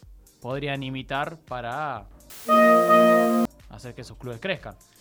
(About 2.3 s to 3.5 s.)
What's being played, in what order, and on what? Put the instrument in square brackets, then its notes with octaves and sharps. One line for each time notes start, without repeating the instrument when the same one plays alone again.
[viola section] F3 A#3 D#5
D#5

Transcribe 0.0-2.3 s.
podrían imitar para